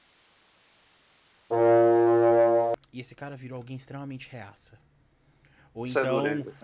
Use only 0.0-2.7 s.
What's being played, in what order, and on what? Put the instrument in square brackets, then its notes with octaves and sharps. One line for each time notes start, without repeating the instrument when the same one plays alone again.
[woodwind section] A#2